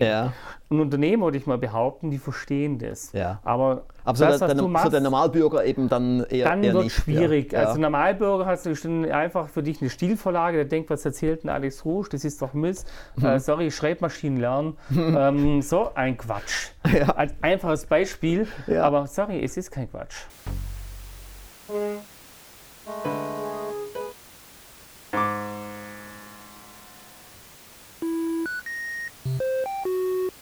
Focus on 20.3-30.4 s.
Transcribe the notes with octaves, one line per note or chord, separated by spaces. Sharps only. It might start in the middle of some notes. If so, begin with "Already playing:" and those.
F#1
G#3
G#3 A3
D3 B4
G#4
G#4 B4
G#2 D6
E4
F#6
A#6
C3
C5
G5
F#4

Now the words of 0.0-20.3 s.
Ja. Und Unternehmen, würde ich mal behaupten, die verstehen das. Ja. Aber, aber so, das, der, der, machst, so der Normalbürger eben dann eher, dann eher wird nicht. schwierig. Ja. Also Normalbürger hast du einfach für dich eine Stilvorlage, der denkt, was erzählt denn Alex Rouge, das ist doch Mist. Mhm. Äh, sorry, Schreibmaschinen lernen. ähm, so ein Quatsch. Ja. Als einfaches Beispiel, aber sorry, es ist kein Quatsch.